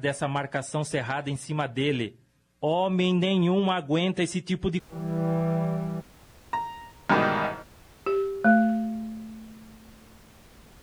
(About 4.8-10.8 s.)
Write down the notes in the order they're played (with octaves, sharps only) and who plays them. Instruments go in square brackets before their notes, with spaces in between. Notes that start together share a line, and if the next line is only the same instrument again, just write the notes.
[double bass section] E3 G3
[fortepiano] A#5
A1 G#2 B2 D#3 G3
[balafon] G4
A3